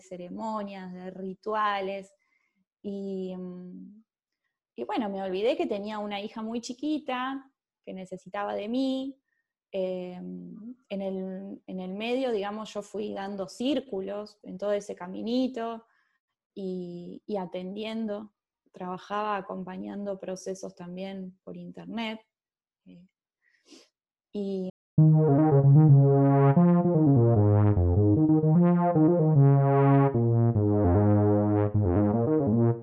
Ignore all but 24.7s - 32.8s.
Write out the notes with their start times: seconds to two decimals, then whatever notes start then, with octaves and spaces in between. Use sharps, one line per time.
24.98 D#3
25.28 C#3
25.38 D#3
25.51 C#3
25.64 C#3
25.75 D#3
25.89 C#3
26.56 F3
26.85 F3
26.94 D#3
27.06 C#3
27.16 A#2
27.36 G#2
27.76 F2
27.96 G#2
28.17 D#3
28.29 D#3
28.43 D#3
28.55 F3
28.95 D#3
29.08 F3
29.19 D#3
29.36 C#3
30.14 A#2
30.55 G#2
30.84 F2
30.95 G#2
31.74 G#2
31.85 F2
31.96 G#2
32.13 A#2
32.27 D#3
32.40 C#3
32.47 G#2
32.53 A#2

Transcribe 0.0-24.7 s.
ceremonias, de rituales. Y, mm, y bueno, me olvidé que tenía una hija muy chiquita que necesitaba de mí, Em, en, el, medio, digamos, yo fui dando círculos en todo ese caminito y, atendiendo, trabajaba acompañando procesos también por internet. Eh, y